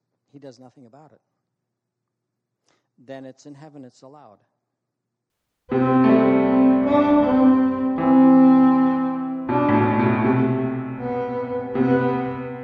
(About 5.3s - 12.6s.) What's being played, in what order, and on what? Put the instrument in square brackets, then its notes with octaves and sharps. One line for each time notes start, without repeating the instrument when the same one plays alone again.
[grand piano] C3 [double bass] C4
[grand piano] A3
G3
[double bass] C4
D4
C4
[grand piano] E3 [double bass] C4
[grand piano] B2 [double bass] D4
[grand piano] A2
B2
[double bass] A3
[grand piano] B2
C3
[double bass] B3
[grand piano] C3 [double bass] B3